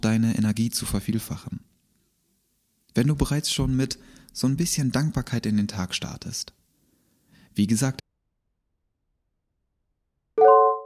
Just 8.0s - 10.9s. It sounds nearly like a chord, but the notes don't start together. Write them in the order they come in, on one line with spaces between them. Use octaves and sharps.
A4 F#5 C#5 C6